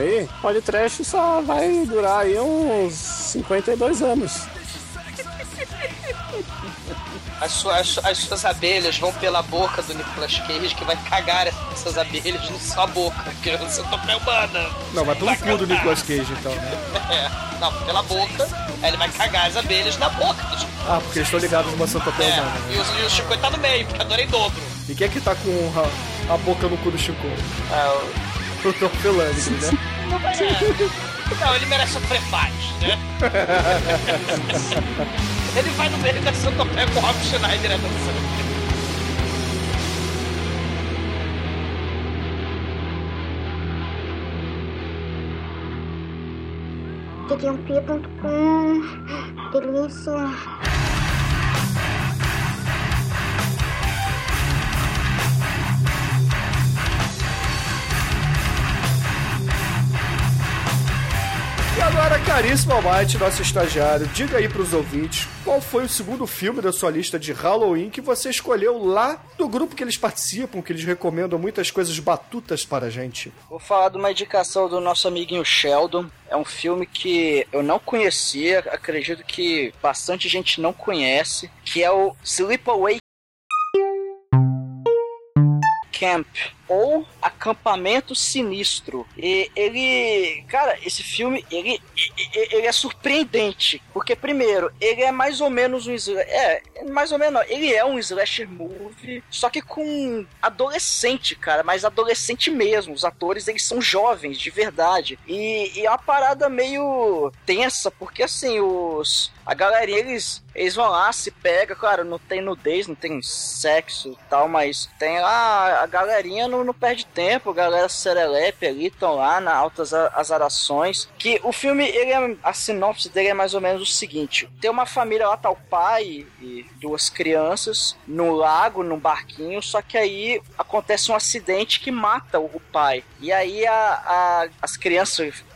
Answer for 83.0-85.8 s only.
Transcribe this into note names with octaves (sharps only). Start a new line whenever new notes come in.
D#6
G4
C3
A#4
D3
A5